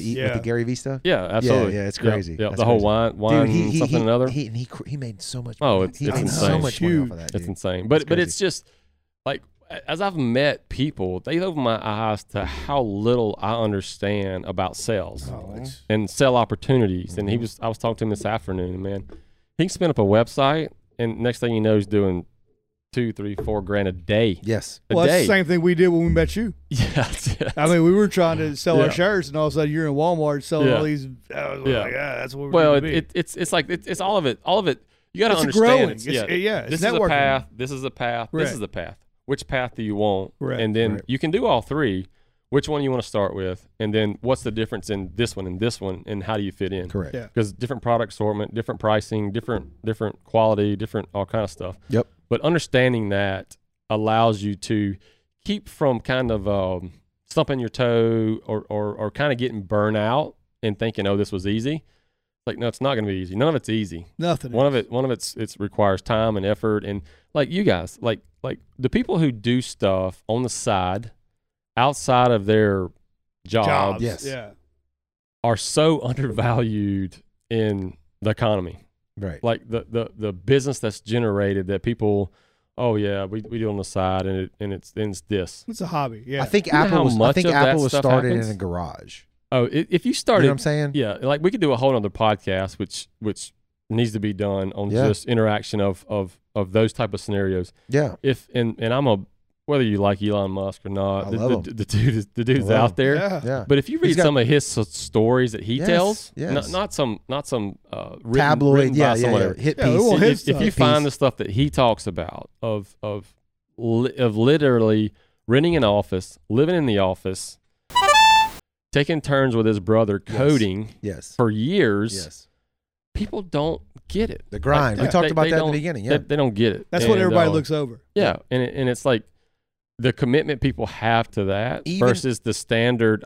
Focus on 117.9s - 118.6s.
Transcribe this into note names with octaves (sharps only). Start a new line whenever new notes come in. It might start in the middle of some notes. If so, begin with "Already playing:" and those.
B5
G4
D5
A5